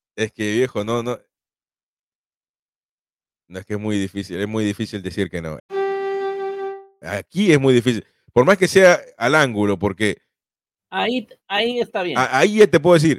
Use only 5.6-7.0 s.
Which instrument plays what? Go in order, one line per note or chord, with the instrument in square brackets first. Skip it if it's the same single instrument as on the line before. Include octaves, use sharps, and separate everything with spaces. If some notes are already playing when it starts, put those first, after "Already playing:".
[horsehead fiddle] G4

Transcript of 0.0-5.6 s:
Es que viejo, no, no. No es que es muy difícil, es muy difícil decir que no.